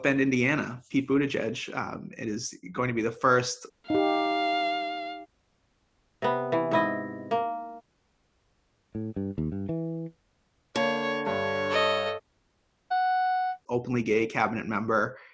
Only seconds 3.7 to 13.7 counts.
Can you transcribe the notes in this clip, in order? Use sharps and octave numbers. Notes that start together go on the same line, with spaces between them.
D#4 G4 F5
C3 B3
E3
G#2 E4 D#5
A#3
A2
G2
D#2
G2
E3
D3 A#3 C#5
G2 C#5
A4 D#5
F#5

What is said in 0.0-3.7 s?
Bend, Indiana, Pete Buttigieg, um, is going to be the first